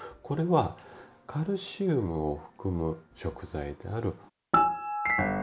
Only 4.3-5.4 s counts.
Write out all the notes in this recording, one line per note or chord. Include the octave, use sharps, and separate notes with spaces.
G#5 E6
B6 C7
G1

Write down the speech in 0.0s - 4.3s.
これはカルシウムを含む食材である